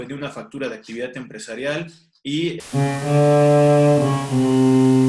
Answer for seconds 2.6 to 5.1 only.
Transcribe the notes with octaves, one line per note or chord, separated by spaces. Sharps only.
C#3
D3
C#3
C3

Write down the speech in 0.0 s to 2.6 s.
vendían una factura de actividad empresarial y